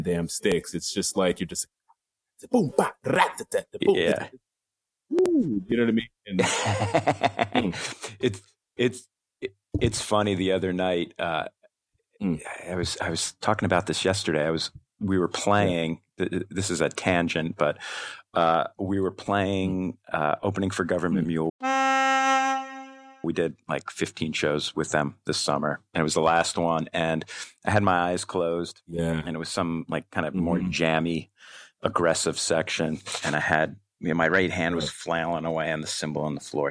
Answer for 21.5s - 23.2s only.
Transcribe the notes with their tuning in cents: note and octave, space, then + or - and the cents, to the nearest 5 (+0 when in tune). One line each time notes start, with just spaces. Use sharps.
C4 +35